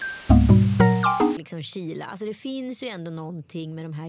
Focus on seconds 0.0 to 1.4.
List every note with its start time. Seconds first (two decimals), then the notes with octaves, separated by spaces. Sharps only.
0.02 G6
0.30 C#2 G#2 G#3 A#3 B3
0.49 G#2 B2 G3
0.80 A#2 F#3 A#4 F#5 A#5 A#6
1.03 G5 G#5 C6 D6 F6
1.20 B3 D4 D#4 G#4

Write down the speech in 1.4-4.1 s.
liksom Kila. Alltså det finns ju ändå någonting med de här